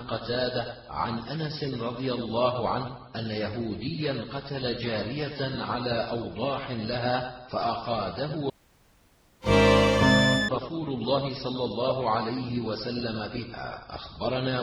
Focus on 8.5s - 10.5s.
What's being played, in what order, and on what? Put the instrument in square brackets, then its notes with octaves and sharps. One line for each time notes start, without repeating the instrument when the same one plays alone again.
[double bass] G#1 C#4 [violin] A#4 E5 [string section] C5 D5
[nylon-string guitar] C3 [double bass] G#3 [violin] A6